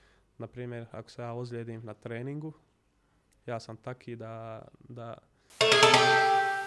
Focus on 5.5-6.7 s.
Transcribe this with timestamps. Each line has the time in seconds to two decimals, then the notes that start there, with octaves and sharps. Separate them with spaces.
5.61 A3
5.72 G#4
5.83 A4
5.94 G4